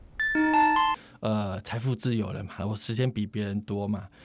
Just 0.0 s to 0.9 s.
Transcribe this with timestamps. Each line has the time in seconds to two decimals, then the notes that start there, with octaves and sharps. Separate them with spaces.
0.20 A6
0.35 D#4
0.54 A5
0.76 C6